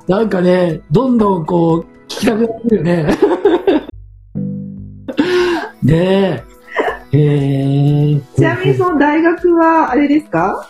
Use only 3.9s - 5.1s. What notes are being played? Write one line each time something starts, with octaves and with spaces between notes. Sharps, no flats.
G1
G2 D3 G3 B3
G1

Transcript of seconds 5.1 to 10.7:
ねえ。へえ。ちなみにその大学は、あれですか？